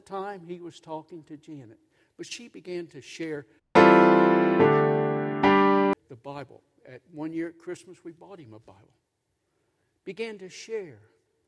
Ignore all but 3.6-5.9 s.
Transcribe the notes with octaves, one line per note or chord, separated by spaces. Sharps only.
E3 G3 C4 F4 A4
D3 A3 D4 G4
G3 D4 G4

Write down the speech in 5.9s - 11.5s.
the Bible. At one year at Christmas, we bought him a Bible. Began to share